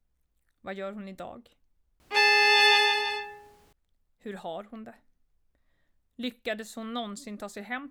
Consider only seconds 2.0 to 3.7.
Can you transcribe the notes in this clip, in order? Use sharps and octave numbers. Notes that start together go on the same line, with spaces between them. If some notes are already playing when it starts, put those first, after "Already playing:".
G#4 A5